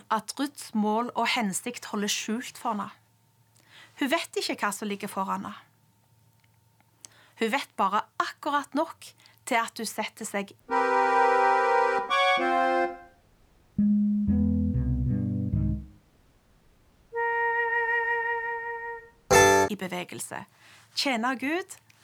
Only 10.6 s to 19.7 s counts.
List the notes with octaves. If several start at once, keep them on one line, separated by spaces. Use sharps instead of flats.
C4 G4 A#4 B4
C#5 F#5 C#6 D6
C4 F4 C5
G#3
E2 G#3 A3 B3
C2 B2
G2 B2
C2 G#2 D#3
A#4
G2 A4 A5